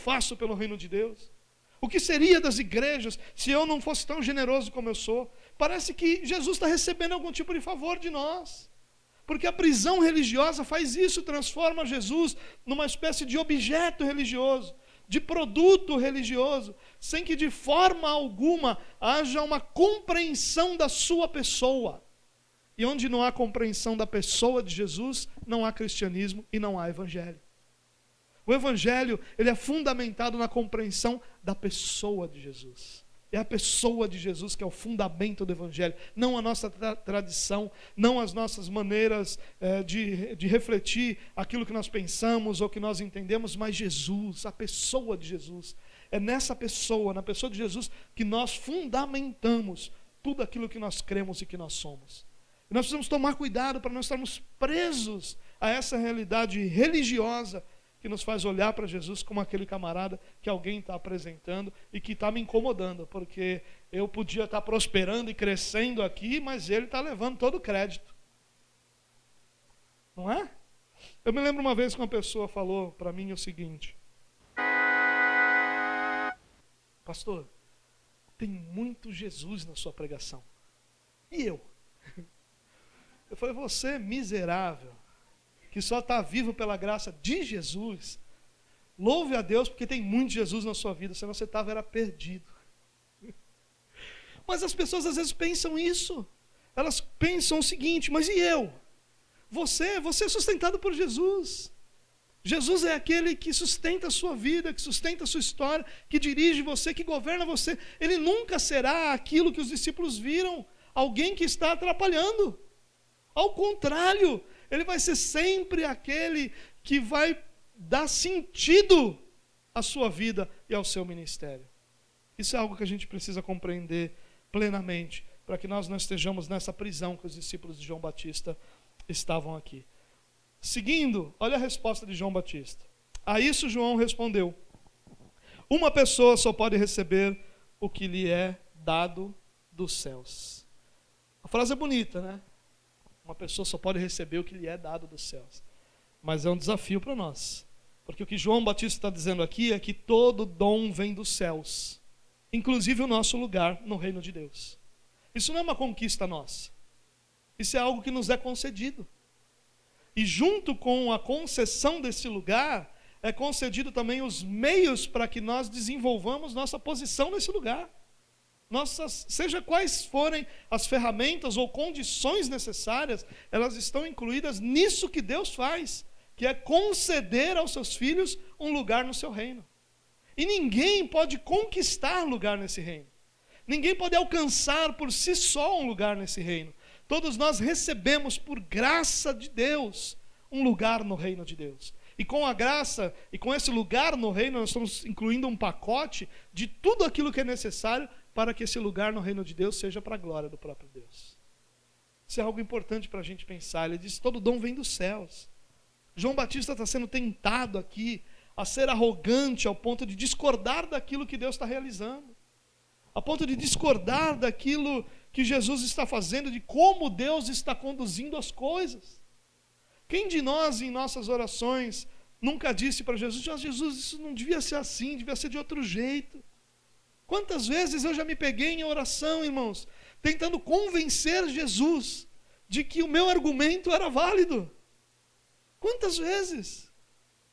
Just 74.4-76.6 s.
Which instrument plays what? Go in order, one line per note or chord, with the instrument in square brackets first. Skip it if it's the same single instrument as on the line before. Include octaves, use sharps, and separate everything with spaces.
[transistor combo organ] C4 D#4 G#4 [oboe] B4 [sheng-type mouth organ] F#5